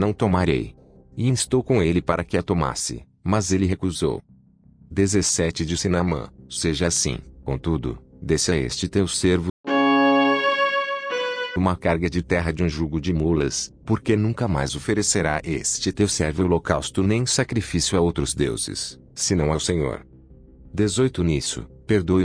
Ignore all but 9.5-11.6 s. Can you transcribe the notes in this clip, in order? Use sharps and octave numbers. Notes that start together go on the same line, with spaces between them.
C#3 C#5
B4